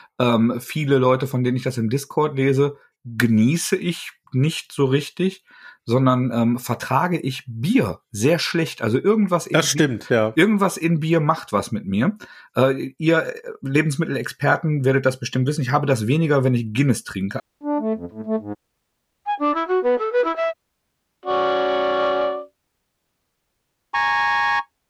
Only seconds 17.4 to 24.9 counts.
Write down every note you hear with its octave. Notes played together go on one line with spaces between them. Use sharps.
D4
A3
F2
A2
A3
G#2
G#5
D4
E4
F#4
B3
A4
B4
E4
E5
C#4 F#4 D5
G#5 A#5 C#6